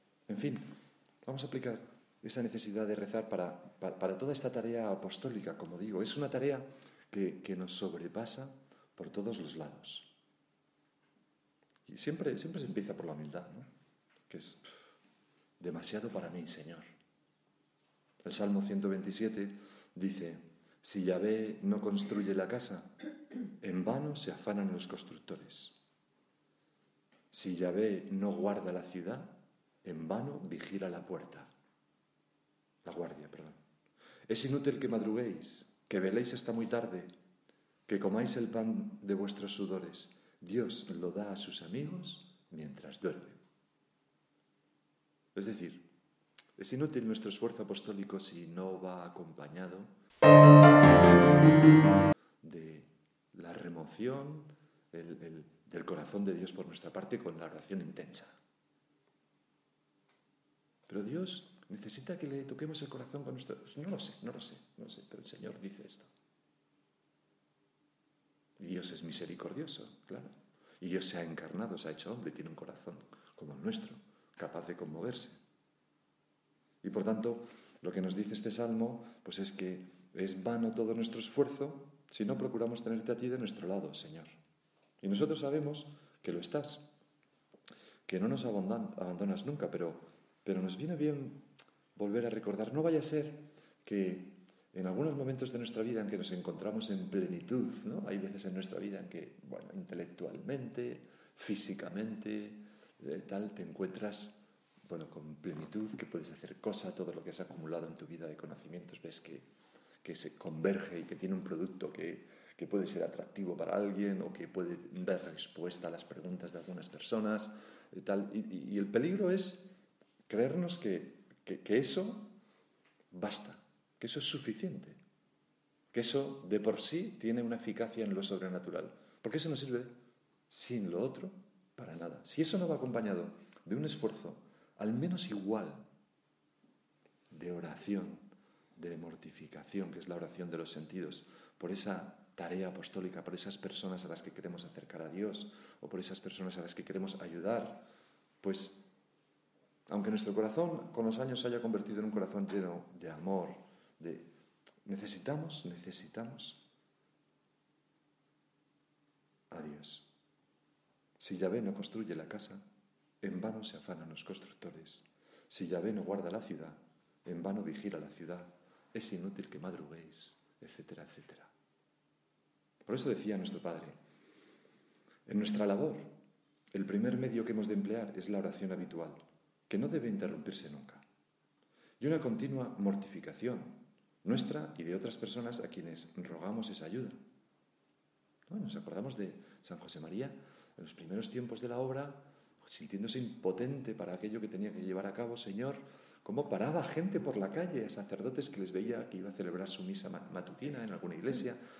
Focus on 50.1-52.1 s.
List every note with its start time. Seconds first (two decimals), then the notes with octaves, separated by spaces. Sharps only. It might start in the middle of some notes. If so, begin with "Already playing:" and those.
50.22 D3 C5 D#5
50.43 D3
50.63 D3 D5 F5
50.83 F2
51.03 F3
51.23 D3
51.43 D#3
51.63 D#3
51.83 G2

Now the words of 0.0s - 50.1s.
En fin, vamos a aplicar esa necesidad de rezar para, para, toda esta tarea apostólica, como digo. Es una tarea que, que nos sobrepasa por todos los lados. Y siempre, siempre se empieza por la humildad, ¿no? que es demasiado para mí, Señor. El Salmo 127 dice, si Yahvé no construye la casa, en vano se afanan los constructores. Si Yahvé no guarda la ciudad, en vano vigila la puerta. La guardia, perdón. Es inútil que madruguéis, que veléis hasta muy tarde, que comáis el pan de vuestros sudores Dios lo da a sus amigos mientras duermen. Es decir, es inútil nuestro esfuerzo apostólico si no va acompañado